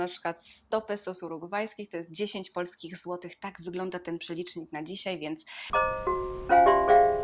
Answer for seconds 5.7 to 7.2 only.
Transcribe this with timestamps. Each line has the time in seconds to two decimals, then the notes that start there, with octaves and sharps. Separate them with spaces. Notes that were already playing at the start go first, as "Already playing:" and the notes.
5.73 C5 D#5 A#5 D6
6.07 F#4
6.49 C#4 F4 C5 F5 G#5
6.66 G4 D5 E5 B5 C6
6.88 G#4 C5 D5 E5 F5 G5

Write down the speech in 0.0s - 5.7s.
na przykład 100 pesos urugwajskich to jest 10 polskich złotych, tak wygląda ten przelicznik na dzisiaj, więc